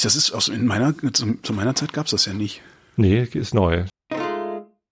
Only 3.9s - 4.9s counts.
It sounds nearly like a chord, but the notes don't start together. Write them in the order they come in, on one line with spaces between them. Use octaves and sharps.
D#4 C4 A3 F4 G#3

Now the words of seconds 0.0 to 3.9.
Das ist aus in meiner zu, zu meiner Zeit gab es das ja nicht. Nee, ist neu.